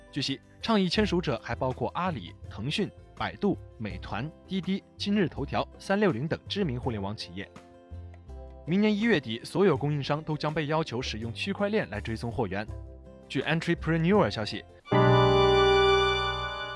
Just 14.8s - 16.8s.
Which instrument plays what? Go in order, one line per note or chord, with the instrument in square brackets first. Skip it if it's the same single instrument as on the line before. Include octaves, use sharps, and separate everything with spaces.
[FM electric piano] B1 B5 [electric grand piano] G#3 D4 [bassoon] G4 [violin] D6 F#6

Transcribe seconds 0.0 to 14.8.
据悉，倡议签署者还包括阿里、腾讯、百度、美团、滴滴、今日头条、三六零等知名互联网企业。明年一月底，所有供应商都将被要求使用区块链来追踪货源。据 Entrepreneur 消息，